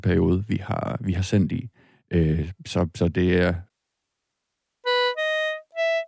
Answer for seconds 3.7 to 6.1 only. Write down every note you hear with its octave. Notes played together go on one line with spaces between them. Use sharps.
B4
D#5
E5